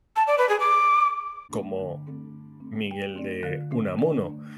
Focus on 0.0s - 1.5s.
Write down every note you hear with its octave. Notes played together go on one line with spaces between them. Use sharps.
A5
D5
B4
G#4
D6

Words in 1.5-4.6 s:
como Miguel de Unamuno,